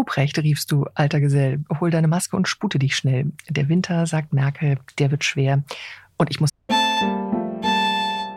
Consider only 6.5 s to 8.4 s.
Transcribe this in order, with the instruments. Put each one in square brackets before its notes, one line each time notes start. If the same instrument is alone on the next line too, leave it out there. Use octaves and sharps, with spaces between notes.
[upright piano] A3 C4 [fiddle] A5
[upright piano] G3 A#3
F3 A3
[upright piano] G3 A#3 [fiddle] A5